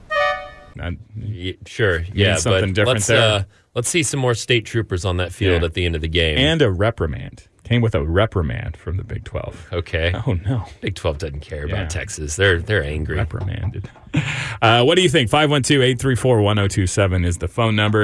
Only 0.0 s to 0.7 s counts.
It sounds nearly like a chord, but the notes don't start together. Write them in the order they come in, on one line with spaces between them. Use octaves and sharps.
D#5 D5 F#5